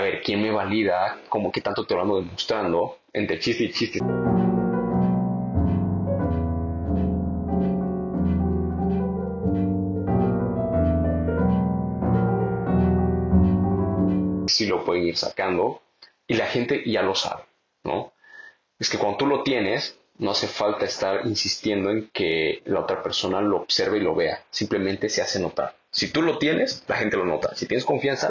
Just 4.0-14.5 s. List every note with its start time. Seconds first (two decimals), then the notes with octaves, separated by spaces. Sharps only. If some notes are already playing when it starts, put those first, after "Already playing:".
Already playing: B1 B2 F#3 E4 F#4 G4
4.09 A#4
4.24 A#1 A#2 F#3 G4
4.41 F#4
4.57 A#4
4.73 B4
4.89 C#2 B2 F#3
5.54 G1 F#2 C#3 E3
6.07 C#5
6.19 E2 C#3 E3 B4
6.84 E1 D2 C#3 F#3
7.48 D2 C#3 F#3 G4
7.81 F#4
8.13 E2 C#3 F#3 E4
8.40 G4
8.45 F#4
8.70 F#4
8.78 C#2 C#3 F#3 G4
9.00 B4
9.17 A#4
9.21 B4
9.43 G1 G2 D3 F#3 A#4
9.96 A#4
10.07 B1 A#2 F#3 G4
10.18 G4
10.24 A#4
10.39 B4
10.56 E5
10.72 F#1 E2 D3 E5
11.04 D5
11.28 A#4
11.37 C#2 B2 F#3 B4
12.02 A#1 A#2 F#3 B4
12.14 A#4
12.27 G4
12.40 A#4
12.66 E2 B2 F#3 F#4
12.76 G4
12.85 F#4
12.98 G4
13.31 G1 G2 F#3 F#4
13.63 G4
13.71 F#4
13.78 E4
13.86 F#4
13.96 D2 D3 F#3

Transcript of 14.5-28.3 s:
sí lo pueden ir sacando, y la gente ya lo sabe, ¿no? Es que cuando tú lo tienes, no hace falta estar insistiendo en que la otra persona lo observe y lo vea, simplemente se hace notar. Si tú lo tienes, la gente lo nota. Si tienes confianza,